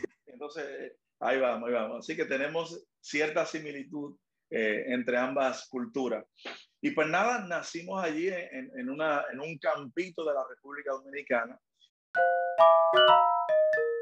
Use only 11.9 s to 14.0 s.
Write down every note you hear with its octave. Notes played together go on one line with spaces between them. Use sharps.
C5 F5 F#6
E5 G#5 B5 D6
F#4 D#5 D6 F6 F#6 F#7
F5 A#5 B5 E6
D#5
A#4 A6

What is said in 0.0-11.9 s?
Entonces, ahí vamos, ahí vamos. Así que tenemos cierta similitud eh, entre ambas culturas. Y pues nada, nacimos allí en, un campito de la República Dominicana.